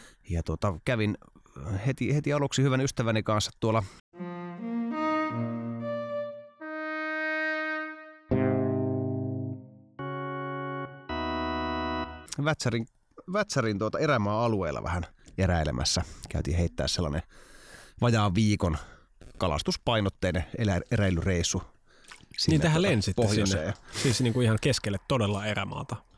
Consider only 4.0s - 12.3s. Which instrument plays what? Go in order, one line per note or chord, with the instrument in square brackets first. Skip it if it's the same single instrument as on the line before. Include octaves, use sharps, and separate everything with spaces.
[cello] F3
A#3
D#4
A#2
D5
[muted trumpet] D#4
[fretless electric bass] G#2 C3
[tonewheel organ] C#3 C#4 F#4
D#2 B3 D#4 F#4 E5 B5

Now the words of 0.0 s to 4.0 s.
ja tota, kävin heti, heti aluksi hyvän ystäväni kanssa tuolla